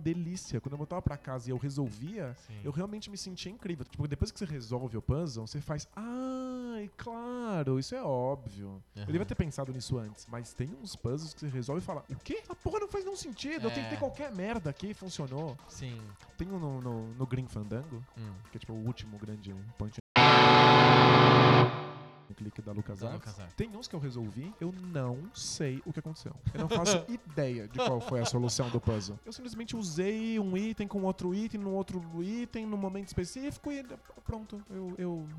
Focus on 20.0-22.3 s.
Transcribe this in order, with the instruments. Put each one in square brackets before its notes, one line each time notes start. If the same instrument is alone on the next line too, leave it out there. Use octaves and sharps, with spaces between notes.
[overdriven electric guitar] B2 D3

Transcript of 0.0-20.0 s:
delícia. Quando eu voltava pra casa e eu resolvia, Sim. eu realmente me sentia incrível. Tipo, depois que você resolve o puzzle, você faz. Ai, claro, isso é óbvio. Aham. Eu devia ter pensado nisso antes, mas tem uns puzzles que você resolve e fala: O quê? Essa porra não faz nenhum sentido. Eu É. tentei qualquer merda aqui funcionou. Sim. Tem um no, no, no Green Fandango, Hum. que é tipo o último grande point